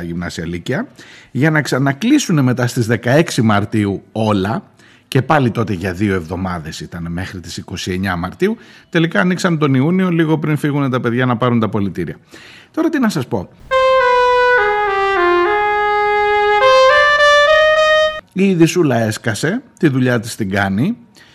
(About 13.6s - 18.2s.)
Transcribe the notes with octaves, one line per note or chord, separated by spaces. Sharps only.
C5
B4
G#4
G4
F4
G#4
C5
D5
D5
D#5
D#5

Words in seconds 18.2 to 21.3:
Η Ιδισούλα έσκασε, τη δουλειά της την κάνει.